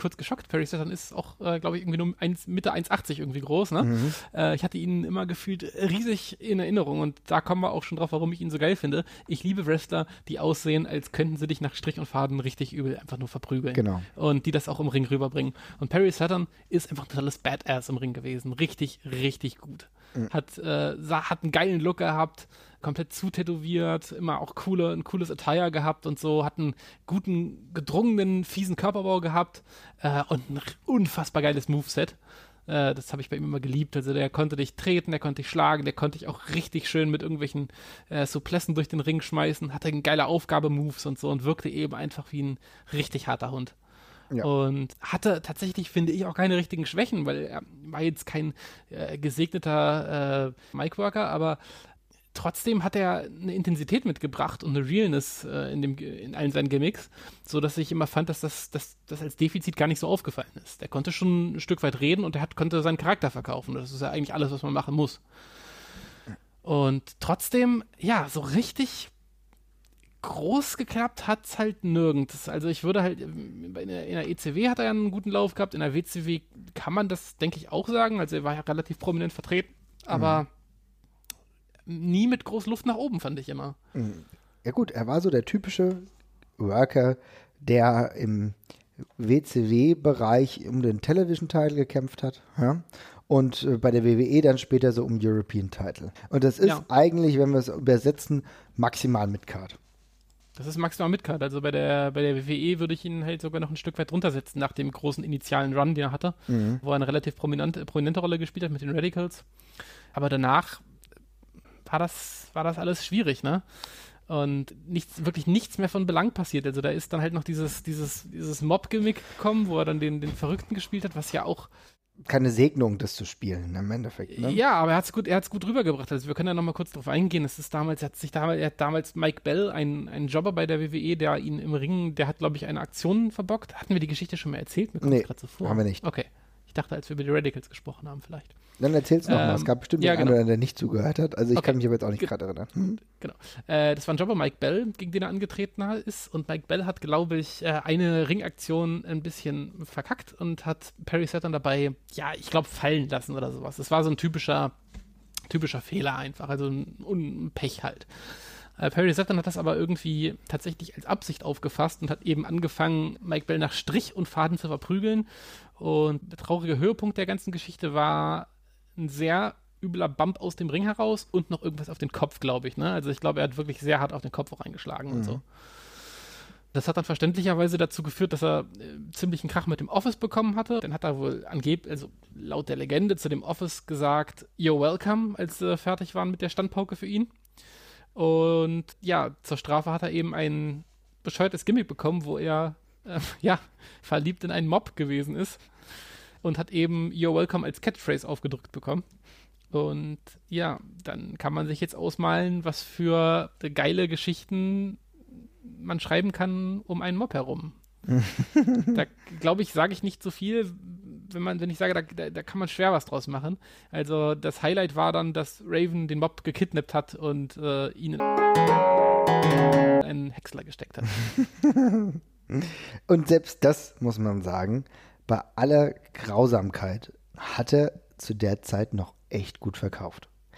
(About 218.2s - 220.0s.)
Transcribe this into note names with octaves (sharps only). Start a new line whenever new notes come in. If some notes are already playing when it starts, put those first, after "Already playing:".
Already playing: G#3 C#4 C#5
G#4
E3
F#3 A#4
G#3
E3 F#4
D#3
C#3
D#3 B3
C#3